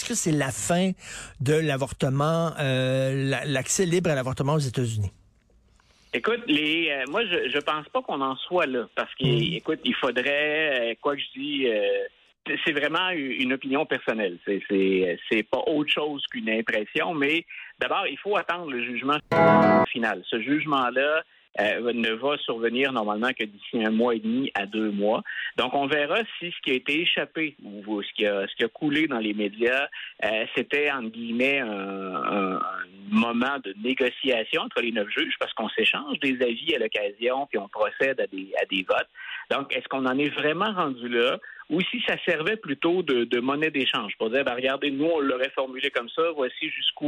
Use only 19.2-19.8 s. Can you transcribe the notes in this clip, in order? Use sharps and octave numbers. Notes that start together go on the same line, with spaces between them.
G#2 E3 C#4
B3
F#3 E4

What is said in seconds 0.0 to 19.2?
que c'est la fin de l'avortement, euh, l'accès libre à l'avortement aux États-Unis? Écoute, les, euh, moi, je, je pense pas qu'on en soit là, parce qu'écoute, mm. il faudrait, quoi que je dis, c'est vraiment une opinion personnelle. C'est c'est pas autre chose qu'une impression, mais d'abord il faut attendre le jugement